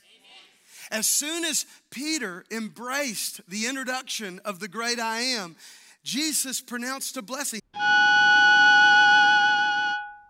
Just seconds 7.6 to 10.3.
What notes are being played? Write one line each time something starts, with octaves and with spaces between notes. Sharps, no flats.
G#5 F#6